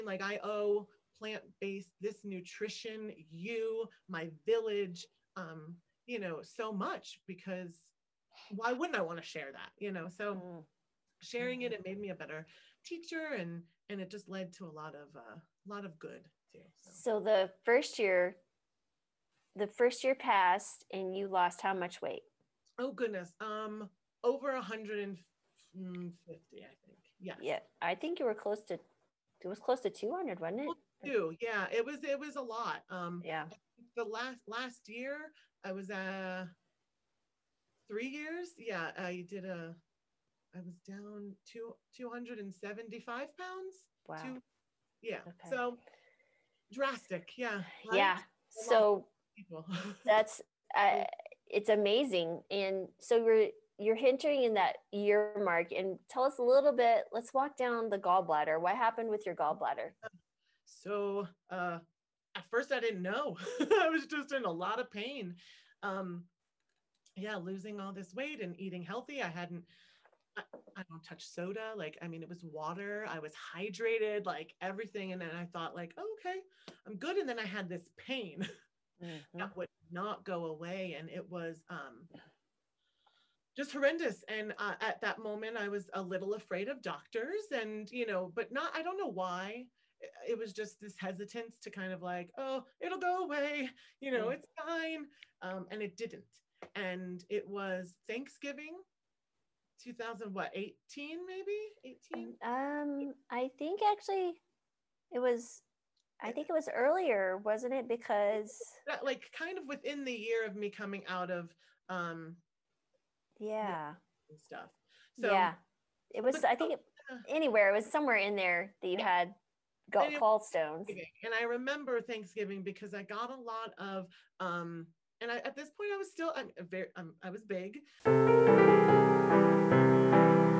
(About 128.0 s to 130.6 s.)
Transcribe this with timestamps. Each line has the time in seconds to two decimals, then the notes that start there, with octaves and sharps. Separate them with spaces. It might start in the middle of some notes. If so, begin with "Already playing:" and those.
128.05 C3 A4
128.27 A#4
128.47 E3 G3 A4
128.58 G4
128.68 G#4
128.88 C3 G#4
129.30 E3 G3
129.71 C3
130.12 E3 G3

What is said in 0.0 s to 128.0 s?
Like i owe plant-based this nutrition you my village um you know so much because why wouldn't i want to share that you know? So Mm. sharing it it made me a better teacher and and it just led to a lot of uh, a lot of good too so. So the first year, the first year passed and you lost how much weight? Oh goodness. Um, over 150, I think. Yes. Yeah, I think you were close to, it was close to 200, wasn't it? Two. Yeah. It was. It was a lot. Um, Yeah. the last last year I was uh three years. Yeah, I did a. I was down two 275 pounds. Wow. Two, yeah. Okay. So drastic. Yeah. right? Yeah. So People. that's, uh, it's amazing. And so you're, you're entering in that year mark and tell us a little bit, let's walk down the gallbladder. What happened with your gallbladder? So uh, at first I didn't know. I was just in a lot of pain. Um, yeah, losing all this weight and eating healthy. I hadn't. I, I don't touch soda. Like I mean, it was water. I was hydrated, like everything. And then I thought, like, oh, okay, I'm good. And then I had this pain Mhm. that would not go away, and it was um, just horrendous. And uh, at that moment, I was a little afraid of doctors, and you know, but not. I don't know why it was just this hesitance to kind of like, oh, it'll go away, you know, Mm. it's fine. Um, and it didn't. And it was Thanksgiving 2000, what, 18 maybe? 18? Um, I think actually it was, I think it was earlier, wasn't it? Because That, like kind of within the year of me coming out of um yeah, stuff. So yeah, it was. but- I think it, anywhere. It was somewhere in there that you Yeah. had it- gallstones. Thanksgiving. And I remember Thanksgiving because I got a lot of um and I at this point I was still I'm a very um, I was big